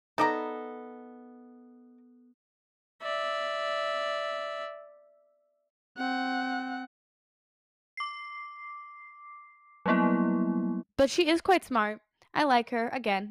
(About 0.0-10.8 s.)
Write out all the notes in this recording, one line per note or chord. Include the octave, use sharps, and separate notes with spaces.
B3 D#4 A4 D5 A#5
D5 E5
C4 F#5
D6 C7
F#3 G3 A#3 B3 E4